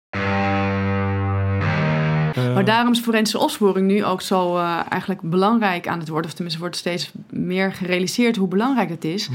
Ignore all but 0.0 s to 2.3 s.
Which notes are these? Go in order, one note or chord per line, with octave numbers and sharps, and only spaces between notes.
G2
D#2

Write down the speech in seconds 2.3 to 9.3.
eh, Maar daarom is forensische opsporing nu ook zo eh, eigenlijk belangrijk aan het worden. Of tenminste wordt steeds meer gerealiseerd hoe belangrijk het is.